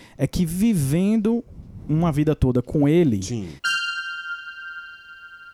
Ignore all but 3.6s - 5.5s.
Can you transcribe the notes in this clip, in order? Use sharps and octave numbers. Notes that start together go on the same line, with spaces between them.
F6 G6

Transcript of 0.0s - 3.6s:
é que vivendo uma vida toda com ele, Sim.